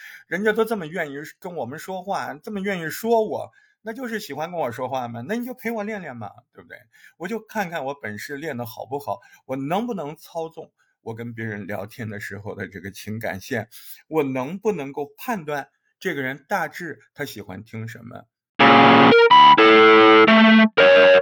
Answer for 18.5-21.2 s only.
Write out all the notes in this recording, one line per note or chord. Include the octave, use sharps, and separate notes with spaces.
A#2 C#3
A#4
D2 B5
E4 A4
A3
A#4 C#5